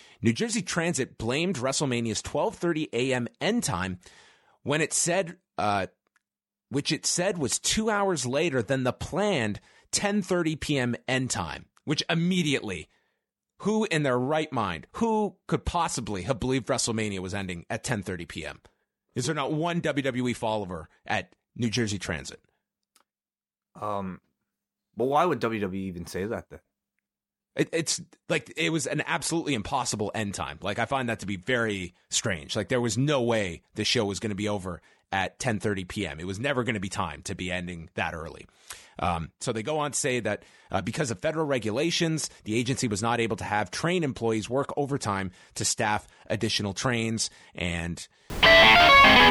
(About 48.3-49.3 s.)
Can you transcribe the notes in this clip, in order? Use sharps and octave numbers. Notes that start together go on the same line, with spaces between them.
D3 E5
A2
D#4 F5
C#5
G#3 C4
B3 G#4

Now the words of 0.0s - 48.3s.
New Jersey Transit blamed WrestleMania's 12:30 a.m. end time when it said, uh, which it said was two hours later than the planned 10:30 p.m. end time. Which immediately, who in their right mind, who could possibly have believed WrestleMania was ending at 10:30 p.m.? Is there not one WWE follower at New Jersey Transit? Um, but why would WWE even say that then? It, it's like it was an absolutely impossible end time. Like I find that to be very strange. Like there was no way the show was going to be over at 10:30 p.m. It was never going to be time to be ending that early. Um, so they go on to say that uh, because of federal regulations, the agency was not able to have train employees work overtime to staff additional trains, and